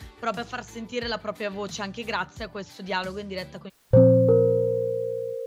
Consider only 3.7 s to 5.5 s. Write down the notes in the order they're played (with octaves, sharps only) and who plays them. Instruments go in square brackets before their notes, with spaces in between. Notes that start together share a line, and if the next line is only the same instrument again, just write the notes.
[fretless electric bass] A#2 F3 C4 [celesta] C5
[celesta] A#4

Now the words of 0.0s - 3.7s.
proprio a far sentire la propria voce, anche grazie a questo dialogo in diretta con